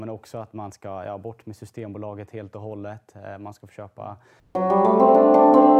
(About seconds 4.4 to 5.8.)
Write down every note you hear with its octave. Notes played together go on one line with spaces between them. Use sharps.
F#3
G3
A3
C4
D4
D4
C4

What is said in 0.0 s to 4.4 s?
Men också att man ska ja, bort med Systembolaget helt och hållet. Uh, man ska få köpa